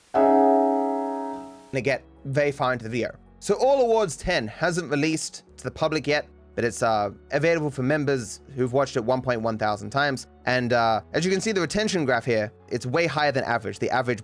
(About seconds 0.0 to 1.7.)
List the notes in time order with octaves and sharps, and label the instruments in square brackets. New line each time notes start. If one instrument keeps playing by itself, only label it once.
[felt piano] C#4 D#4 G#4 E5 F#5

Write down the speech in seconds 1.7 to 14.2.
to get very far into the video. So All Awards 10 hasn't released to the public yet, but it's uh, available for members who've watched it 1.1 thousand times. And uh, as you can see the retention graph here, it's way higher than average, the average